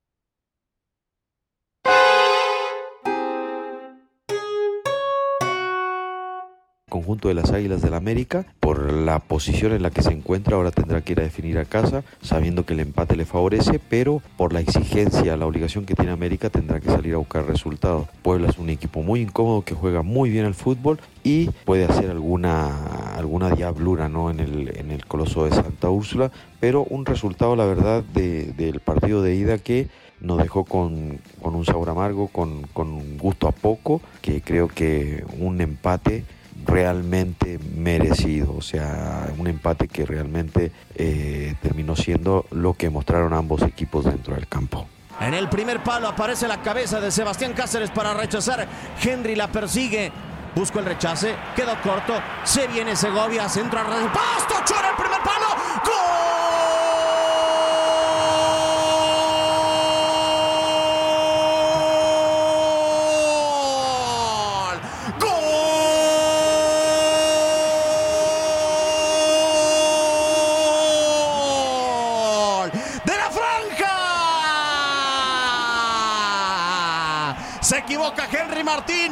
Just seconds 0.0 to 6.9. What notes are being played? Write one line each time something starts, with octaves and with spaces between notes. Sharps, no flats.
G#4 A4 B4 C5 F#5
C4 E4 G4 G#4 A#5
G#4
C#5
F#4